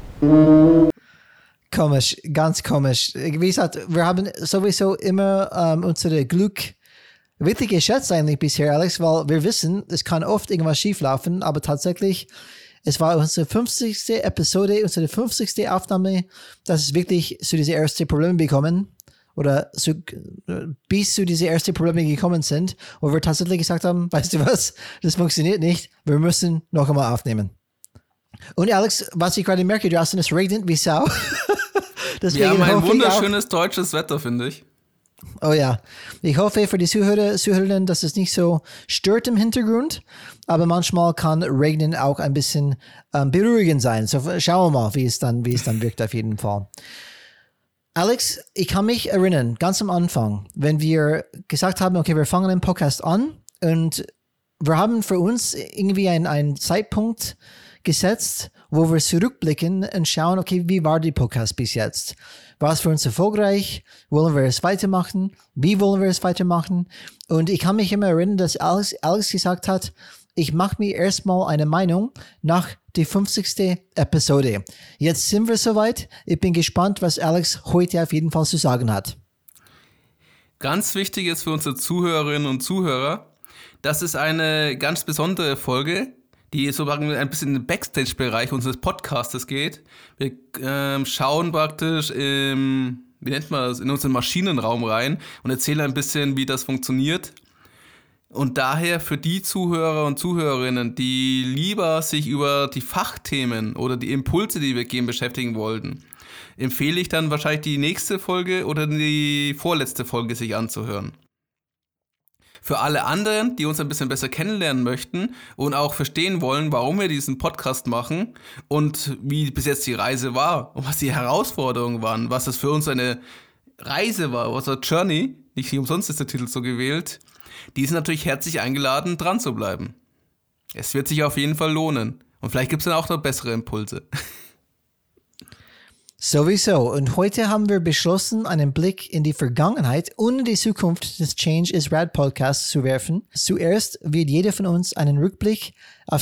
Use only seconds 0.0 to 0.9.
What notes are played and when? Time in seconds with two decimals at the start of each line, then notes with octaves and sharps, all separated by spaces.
0.22 D3
0.28 D#3
0.46 D#3
0.64 E3